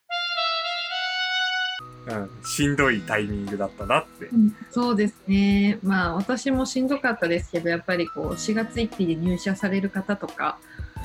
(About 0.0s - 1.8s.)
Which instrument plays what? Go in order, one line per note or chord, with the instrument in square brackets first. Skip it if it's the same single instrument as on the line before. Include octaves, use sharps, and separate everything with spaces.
[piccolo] F5
E5
F5
F#5